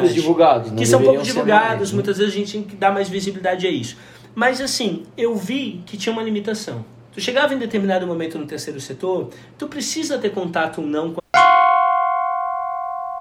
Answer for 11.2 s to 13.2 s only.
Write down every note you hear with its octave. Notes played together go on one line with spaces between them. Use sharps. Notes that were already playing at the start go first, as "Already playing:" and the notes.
F5 F#5 C6 C#6